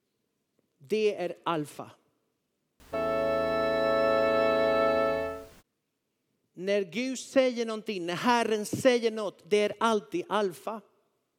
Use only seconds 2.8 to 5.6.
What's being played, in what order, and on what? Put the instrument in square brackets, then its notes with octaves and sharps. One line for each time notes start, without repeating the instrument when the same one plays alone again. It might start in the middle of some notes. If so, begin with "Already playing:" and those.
[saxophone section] E2 C#4 A4 C#5 E5